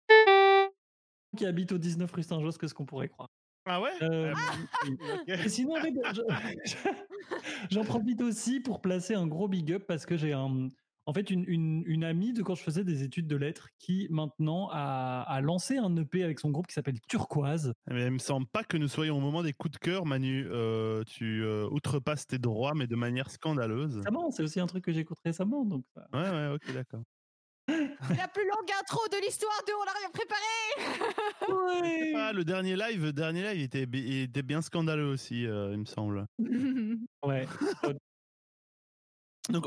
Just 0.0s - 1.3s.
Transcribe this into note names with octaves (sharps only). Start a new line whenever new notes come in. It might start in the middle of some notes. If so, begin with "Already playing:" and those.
A4
G4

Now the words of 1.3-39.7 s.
qui habitent au 19 rue Saint-Josse que ce qu'on pourrait croire. Ah ouais? Euh. Et sinon, j'en profite aussi pour placer un gros big up parce que j'ai un, en fait une, une, une amie de quand je faisais des études de lettres qui maintenant a, a lancé un EP avec son groupe qui s'appelle Turquoise. Mais il me semble pas que nous soyons au moment des coups de cœur, Manu. Euh, tu euh, outrepasses tes droits, mais de manière scandaleuse. Récemment, c'est aussi un truc que j'écoute récemment. Donc, Ouais, ouais, ok, d'accord. La plus longue intro de l'histoire de On n'a rien préparé. Ah, le dernier live, le dernier live il était, bi- il était bien scandaleux aussi, euh, il me semble. ouais. Donc,